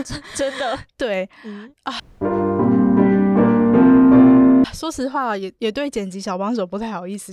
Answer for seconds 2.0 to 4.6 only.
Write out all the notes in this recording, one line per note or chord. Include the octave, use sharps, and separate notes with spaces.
G2 G3 D4 F4 A#4
A#2 G3 C4
G3 D4 G4
A#2 A#3 D4 A#4 D5
C3 F3 C4 F4 A#4
C3 A#3 F4 D5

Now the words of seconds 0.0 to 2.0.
真的 对、嗯、啊。